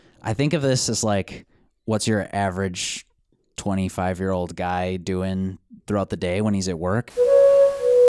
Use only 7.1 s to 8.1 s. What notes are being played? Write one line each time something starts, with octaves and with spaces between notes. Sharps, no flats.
B4
C#5
B4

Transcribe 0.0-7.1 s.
I think of this as like, what's your average 25 year old guy doing throughout the day when he's at work.